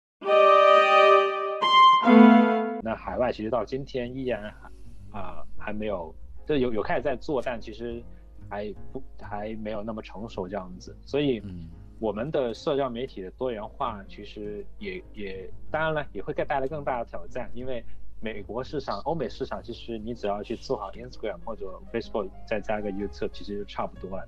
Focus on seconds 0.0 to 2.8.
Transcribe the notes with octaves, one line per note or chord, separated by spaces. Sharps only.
G4 D5 D#5
C6
A3 B3 F5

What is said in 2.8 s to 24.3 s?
那海外其实到今天依然还啊、还没有，这有有开始在做，但其实还不还没有那么成熟这样子。所以嗯我们的社交媒体的多元化，其实也也当然了，也会给带来更大的挑战，因为 美国市场、欧美市场，其实你只要去做好 Instagram 或者 Facebook，再加个 YouTube，其实就差不多了。